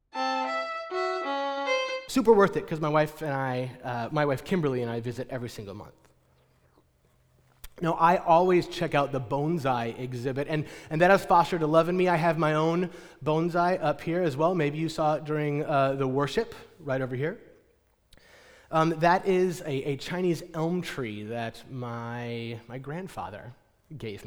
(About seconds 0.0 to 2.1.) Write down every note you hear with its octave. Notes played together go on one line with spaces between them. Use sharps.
C4 A5
E5
F#4 E5
C#4
C5